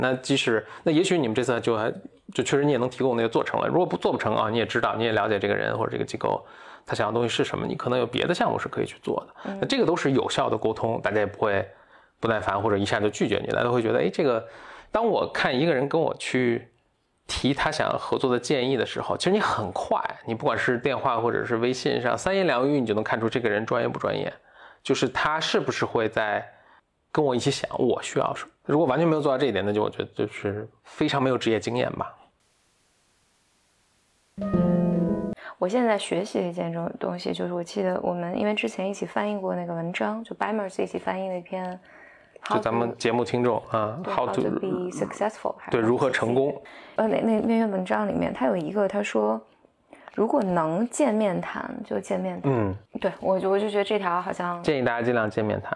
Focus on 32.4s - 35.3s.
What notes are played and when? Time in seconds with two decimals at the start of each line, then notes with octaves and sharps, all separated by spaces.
34.38 G3 D#5
34.53 F3 A3 F#4
34.93 E4 B4
35.09 G#3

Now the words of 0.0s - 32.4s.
那即使那也许你们这次就还就确实你也能提供那个做成了。如果不做不成啊，你也知道你也了解这个人或者这个机构他想要东西是什么，你可能有别的项目是可以去做的。那这个都是有效的沟通，大家也不会不耐烦或者一下就拒绝你，大家会觉得哎这个。当我看一个人跟我去提他想要合作的建议的时候，其实你很快，你不管是电话或者是微信上，三言两语你就能看出这个人专业不专业，就是他是不是会在跟我一起想我需要什么。如果完全没有做到这一点，那就我觉得就是非常没有职业经验吧。